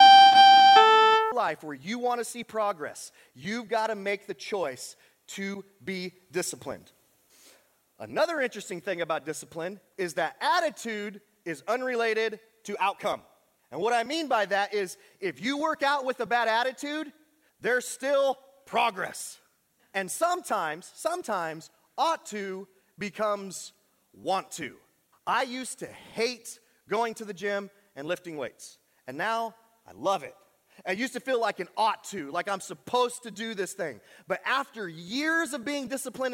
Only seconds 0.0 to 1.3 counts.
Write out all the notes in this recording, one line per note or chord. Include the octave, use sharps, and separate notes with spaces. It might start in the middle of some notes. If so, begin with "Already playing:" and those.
Already playing: G5
G5
A4